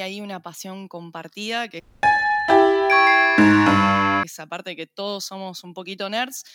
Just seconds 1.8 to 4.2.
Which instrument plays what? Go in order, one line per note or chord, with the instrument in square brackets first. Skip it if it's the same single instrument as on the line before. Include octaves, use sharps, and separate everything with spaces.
[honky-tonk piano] G#5 [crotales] A6
[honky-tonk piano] E4 G4
[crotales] C#6 G#6 D7
C7
[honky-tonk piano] G#2
G2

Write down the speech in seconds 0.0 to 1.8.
ahí una pasión compartida, que